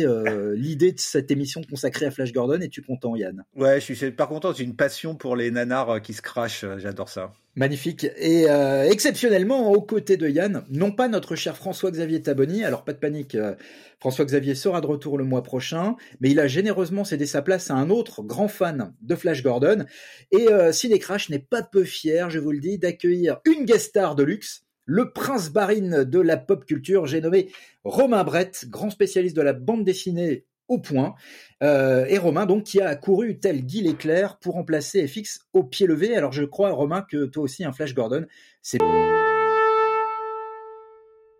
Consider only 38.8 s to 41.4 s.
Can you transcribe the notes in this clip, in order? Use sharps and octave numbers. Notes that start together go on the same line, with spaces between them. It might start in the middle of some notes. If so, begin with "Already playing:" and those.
Already playing: E2 A4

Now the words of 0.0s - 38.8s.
euh, l'idée de cette émission consacrée à Flash Gordon. Es-tu content, Yann? Ouais, je suis pas content. J'ai une passion pour les nanars euh, qui se crachent. J'adore ça. Magnifique. Et euh, exceptionnellement, aux côtés de Yann, non pas notre cher François-Xavier Taboni, alors pas de panique, euh, François-Xavier sera de retour le mois prochain, mais il a généreusement cédé sa place à un autre grand fan de Flash Gordon. Et euh, Cinécrash n'est pas peu fier, je vous le dis, d'accueillir une guest star de luxe, le prince barine de la pop culture, j'ai nommé Romain Brett, grand spécialiste de la bande dessinée au point, euh, et Romain donc qui a couru tel Guy l'éclair pour remplacer FX au pied levé. Alors je crois Romain que toi aussi un Flash Gordon, c'est